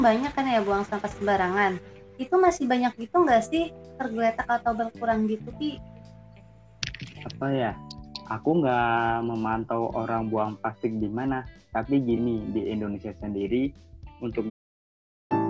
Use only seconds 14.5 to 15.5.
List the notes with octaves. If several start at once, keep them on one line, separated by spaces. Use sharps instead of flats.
A2 E3 G3 A5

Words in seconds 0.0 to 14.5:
banyak kan ya buang sampah sembarangan. Itu masih banyak gitu nggak sih? Tergeletak atau berkurang gitu Ki? apa ya? Aku nggak memantau orang buang plastik di mana. Tapi gini di Indonesia sendiri untuk